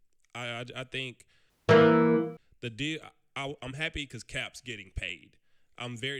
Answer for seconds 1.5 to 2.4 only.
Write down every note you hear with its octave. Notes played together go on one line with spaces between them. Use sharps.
E3 A#3